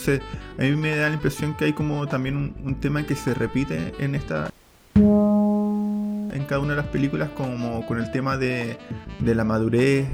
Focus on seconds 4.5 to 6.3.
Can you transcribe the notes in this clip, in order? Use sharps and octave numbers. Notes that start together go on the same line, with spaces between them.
G#3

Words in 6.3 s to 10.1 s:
en cada una de las películas, como con el tema de, de la madurez,